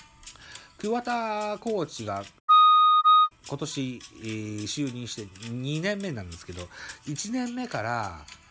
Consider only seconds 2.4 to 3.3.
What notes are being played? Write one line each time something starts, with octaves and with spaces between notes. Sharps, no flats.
D#6
D#6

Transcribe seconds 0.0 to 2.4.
桑田コーチが